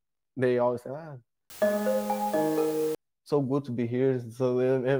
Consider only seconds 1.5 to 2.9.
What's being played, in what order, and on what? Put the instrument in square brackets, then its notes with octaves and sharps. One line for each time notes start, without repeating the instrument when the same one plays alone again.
[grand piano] G#3 [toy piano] D#5
[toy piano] C5
G#5
[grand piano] D#3 [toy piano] D#5
[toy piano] A#4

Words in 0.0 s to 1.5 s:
they always say ah,